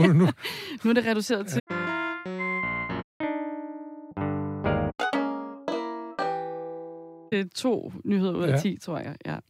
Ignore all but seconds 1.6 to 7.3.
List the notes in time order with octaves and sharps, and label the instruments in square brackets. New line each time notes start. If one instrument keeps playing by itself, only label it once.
[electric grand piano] G2 F3 [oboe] F4
[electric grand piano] E4 A#5
F#3
[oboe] C6
[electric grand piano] A#1
A#1 F#2 A#2
[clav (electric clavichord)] D4 D#4
G2 D3
G1 D#2 G#3 A#4 D5 F5
[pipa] G#4 F5 F#5
[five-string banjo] G#3 A#3 [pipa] C#4
[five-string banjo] A#3 E4
E3 F#3 G4